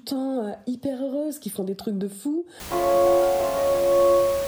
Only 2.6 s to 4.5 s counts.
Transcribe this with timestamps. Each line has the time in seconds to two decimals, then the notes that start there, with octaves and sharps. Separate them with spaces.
2.71 F3 A3 C#4 F4 B5
2.88 G#5
3.05 F#5
3.22 F5
3.40 F3 A3 C#4 F4 E5
3.57 D#5
3.74 C#5